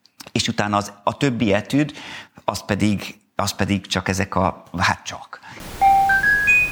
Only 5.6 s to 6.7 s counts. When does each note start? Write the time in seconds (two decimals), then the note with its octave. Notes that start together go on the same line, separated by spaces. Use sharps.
5.81 G5
6.09 G6
6.23 G#6
6.47 D#7